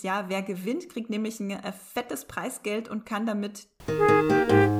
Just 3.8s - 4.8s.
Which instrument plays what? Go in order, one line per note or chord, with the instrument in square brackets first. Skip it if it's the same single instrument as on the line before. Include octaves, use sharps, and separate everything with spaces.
[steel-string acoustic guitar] D#3
[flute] G#4
[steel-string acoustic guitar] D#3
[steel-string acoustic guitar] A#3 [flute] G4
[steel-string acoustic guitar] G#2 [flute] G4